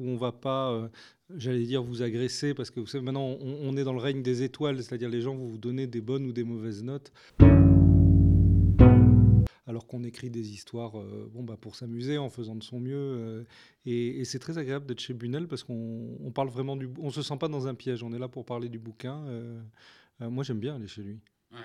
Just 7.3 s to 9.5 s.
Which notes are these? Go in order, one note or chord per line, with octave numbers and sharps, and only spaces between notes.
A1 F#2 D3 C#4
B1 G#2 B2 B3